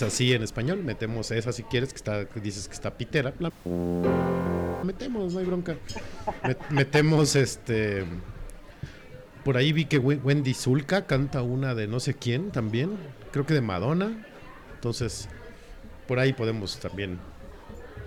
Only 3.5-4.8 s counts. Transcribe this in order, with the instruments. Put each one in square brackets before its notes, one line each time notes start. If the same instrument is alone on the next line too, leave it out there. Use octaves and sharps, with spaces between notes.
[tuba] F2
[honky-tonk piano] F1 C4 G4
[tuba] F2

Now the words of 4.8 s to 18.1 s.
metemos, no hay bronca. Met- metemos este por ahí vi que We- Wendy Zulka canta una de no sé quién también, creo que de Madonna. Entonces, por ahí podemos también